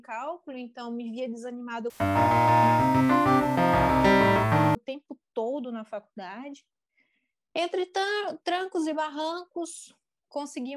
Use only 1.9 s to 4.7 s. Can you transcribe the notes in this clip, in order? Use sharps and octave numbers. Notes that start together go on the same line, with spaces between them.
G2
A#2 D#4
A#2
A#2
A#3
C3
C3
D4 F4
C3 G4
C3 D4
F3 D#4
C2
C3
G3
A2
A2
D#3 D4